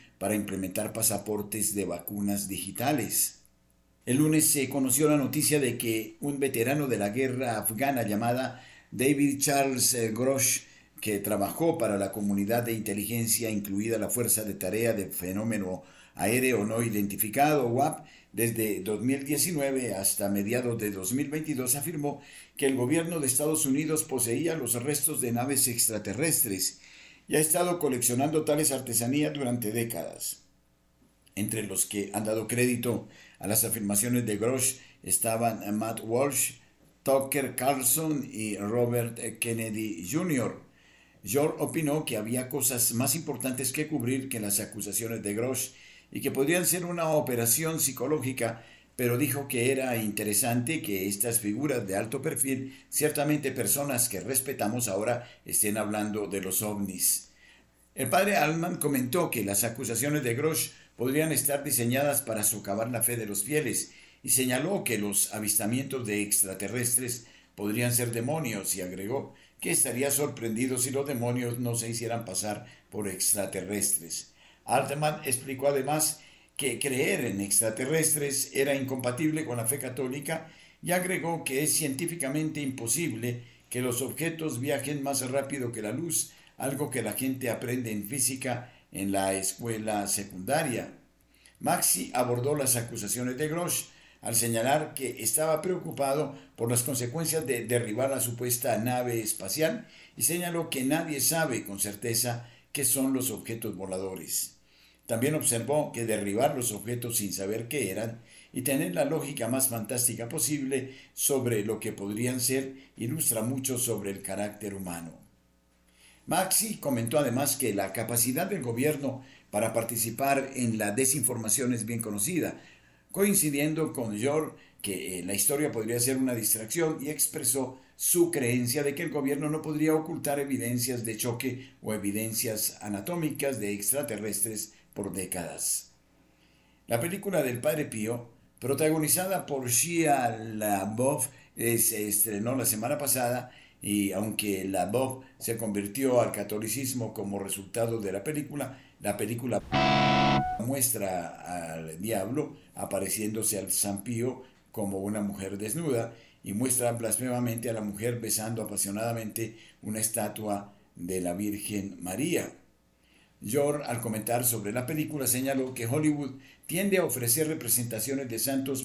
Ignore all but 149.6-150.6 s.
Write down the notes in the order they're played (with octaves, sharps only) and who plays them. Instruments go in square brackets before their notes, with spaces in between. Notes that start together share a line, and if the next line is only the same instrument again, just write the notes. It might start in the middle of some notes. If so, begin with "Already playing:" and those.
[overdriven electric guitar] C#2 E4 [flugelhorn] F#5